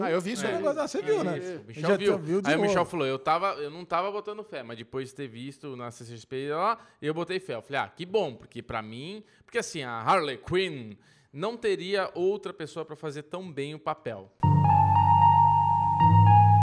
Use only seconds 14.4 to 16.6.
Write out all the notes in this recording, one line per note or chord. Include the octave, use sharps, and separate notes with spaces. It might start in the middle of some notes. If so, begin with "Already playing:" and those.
G2 D3 F3 A#5
G#5
A5
A#5
A#5
G#2 E3 A#5
G#5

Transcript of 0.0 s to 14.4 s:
Ah, eu vi isso aí. negócio. Ah, você viu, né? Isso, o Michel Já viu. viu de Aí o novo. Michel falou, eu, tava, eu não tava botando fé, mas depois de ter visto na CCXP lá, eu botei fé. Eu falei, ah, que bom, porque pra mim... Porque assim, a Harley Quinn não teria outra pessoa pra fazer tão bem o papel.